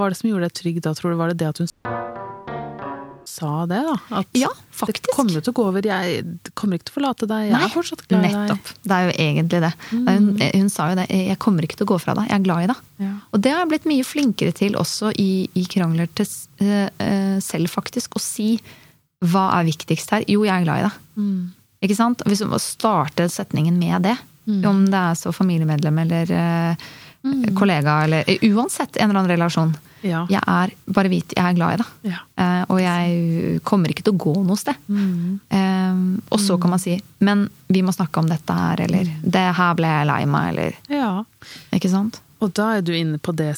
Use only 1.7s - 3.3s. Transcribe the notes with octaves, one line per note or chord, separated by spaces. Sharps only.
A#2 B3
G3
D2 A#3
C#3 G3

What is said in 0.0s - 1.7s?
var det som gjorde deg trygg da, tror du? Var det det at hun